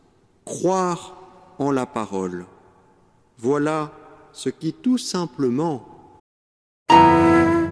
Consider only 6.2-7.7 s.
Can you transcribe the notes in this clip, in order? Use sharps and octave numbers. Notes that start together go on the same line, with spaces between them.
G1 F2 B3 E4 A#5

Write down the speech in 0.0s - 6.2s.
croire en la parole. Voilà ce qui tout simplement